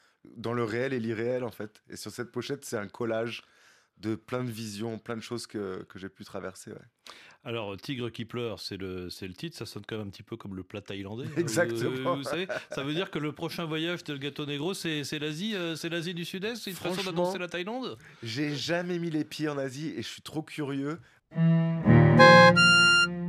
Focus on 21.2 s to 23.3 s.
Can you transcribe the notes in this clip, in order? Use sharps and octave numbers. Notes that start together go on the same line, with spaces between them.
E3
D#2 A#2 D#3
F3 C5 G#5
F6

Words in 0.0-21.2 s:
dans le réel et l'irréel en fait. Et sur cette pochette, c'est un collage de plein de visions, plein de choses que, que j'ai pu traverser. ouais. Alors, Tigre qui pleure, c'est le, c'est le titre. Ça sonne quand même un petit peu comme le plat thaïlandais. hein. Exactement. Vous, vous savez, ça veut dire que le prochain voyage de Gâteau Negro, c'est, c'est l'Asie, euh, c'est l'Asie du Sud-Est? C'est une façon d'annoncer la Thaïlande? J'ai jamais mis les pieds en Asie et je suis trop curieux.